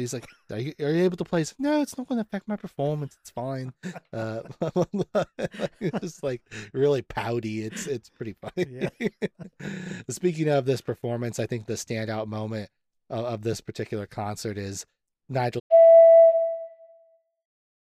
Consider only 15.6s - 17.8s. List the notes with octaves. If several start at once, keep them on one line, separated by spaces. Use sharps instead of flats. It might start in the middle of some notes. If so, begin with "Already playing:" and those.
E5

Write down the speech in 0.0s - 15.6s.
He's like, are you, are you able to play? He's like, no, it's not going to affect my performance. It's fine. Uh, it's just like really pouty. It's it's pretty funny. Speaking of this performance, I think the standout moment of, of this particular concert is Nigel